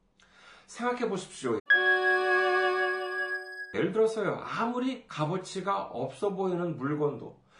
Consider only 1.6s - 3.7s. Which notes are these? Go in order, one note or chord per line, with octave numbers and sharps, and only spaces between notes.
F#4 D5 G#6